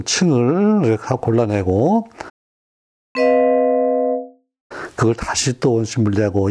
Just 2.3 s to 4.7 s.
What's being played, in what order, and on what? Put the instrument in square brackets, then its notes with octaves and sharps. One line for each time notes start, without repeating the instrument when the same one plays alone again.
[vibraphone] C4 B4 D#5 F5